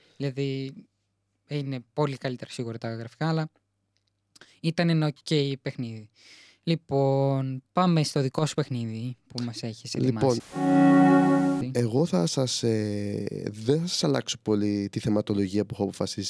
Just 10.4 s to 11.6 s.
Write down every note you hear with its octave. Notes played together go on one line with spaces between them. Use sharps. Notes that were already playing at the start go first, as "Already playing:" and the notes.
D#3 F#3 C#4 F#4